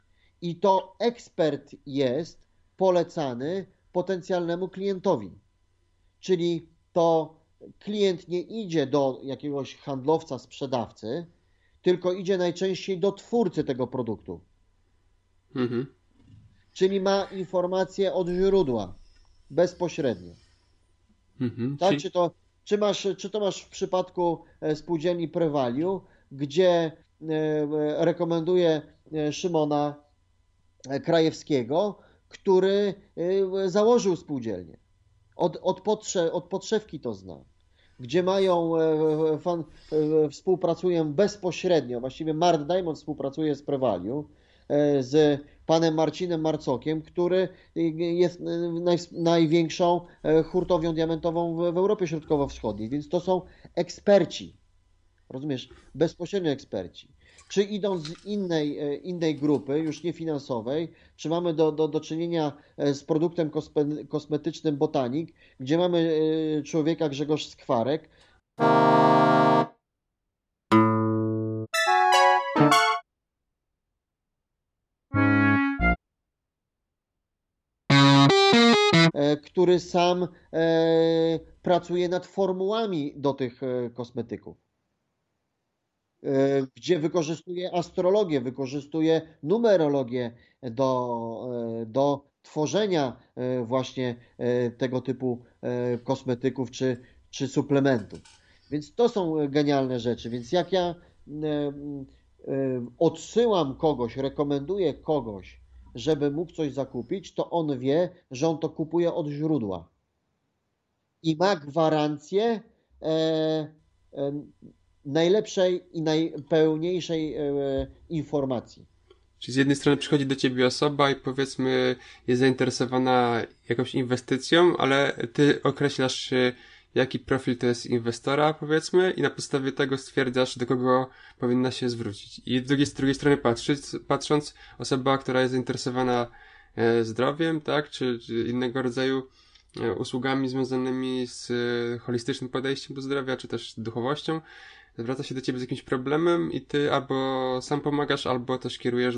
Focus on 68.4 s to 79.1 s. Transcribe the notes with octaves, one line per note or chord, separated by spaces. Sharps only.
C3 D#3 A#3
A2
E5 E6 A6 B6
F#4 G#5
C#5 B5
D3 A#3 D#4 A4 A5
F5 C#6 F#6
G#2 C#4
A#1 F5
C#3
G4
A#3
G#4
E3